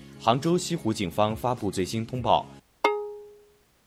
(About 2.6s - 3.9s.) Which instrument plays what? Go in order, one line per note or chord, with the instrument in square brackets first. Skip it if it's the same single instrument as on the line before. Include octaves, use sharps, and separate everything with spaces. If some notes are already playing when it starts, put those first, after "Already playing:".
[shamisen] G#4 A#5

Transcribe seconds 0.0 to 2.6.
杭州西湖警方发布最新通报。